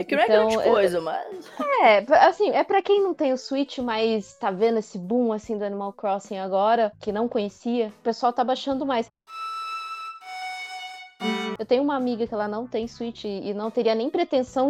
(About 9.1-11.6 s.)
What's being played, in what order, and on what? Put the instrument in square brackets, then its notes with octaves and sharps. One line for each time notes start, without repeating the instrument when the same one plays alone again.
[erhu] E6
F#5
[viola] G3 A3 [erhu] F#5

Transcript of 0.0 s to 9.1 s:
É que não é Então, grande eu- coisa, mas. É, assim, é pra quem não tem o Switch, mas tá vendo esse boom assim do Animal Crossing agora, que não conhecia, o pessoal tá baixando mais.